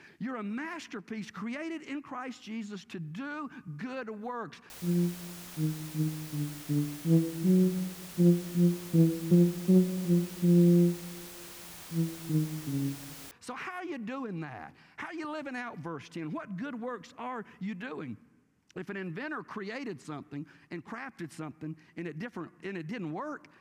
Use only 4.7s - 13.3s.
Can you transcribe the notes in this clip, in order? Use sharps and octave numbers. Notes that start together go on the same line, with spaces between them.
F3
D#3
D#3
D3
D3
E3
F#3
F3
F3
E3
F3
F#3
F3
F3
E3
D#3
C#3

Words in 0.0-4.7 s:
You're a masterpiece created in Christ Jesus to do good works.